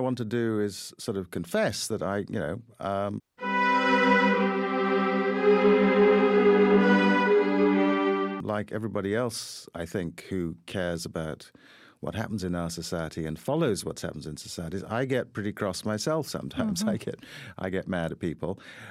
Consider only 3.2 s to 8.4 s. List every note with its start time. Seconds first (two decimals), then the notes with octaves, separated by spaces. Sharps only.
3.41 G3 C4 B4
4.38 G3 C4 G4
5.35 G3 C4 G#4
5.84 G#4
6.31 G3 B3 D4
6.81 B4
7.28 G3 D4 G#4
7.77 G4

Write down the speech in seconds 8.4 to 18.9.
like everybody else, I think who cares about what happens in our society and follows what happens in societies, I get pretty cross myself sometimes. Mm-hmm. I get I get mad at people.